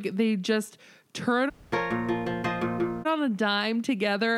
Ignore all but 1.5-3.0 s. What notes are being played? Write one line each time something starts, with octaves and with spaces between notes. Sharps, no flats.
F3 A#4 C#5
A#2
F3
F3
F3 C5 D#5
A#2
A#2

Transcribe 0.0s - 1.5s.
they just turn